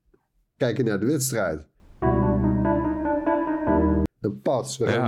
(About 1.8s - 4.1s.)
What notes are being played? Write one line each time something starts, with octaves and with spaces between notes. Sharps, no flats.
C#2 B2 G3 E4 F#4
D4
D#4
D4 E4
D#4
D4
D4 E4
D#4
D#2 D#3 G3 D4 E4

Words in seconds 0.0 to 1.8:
Kijken naar de wedstrijd.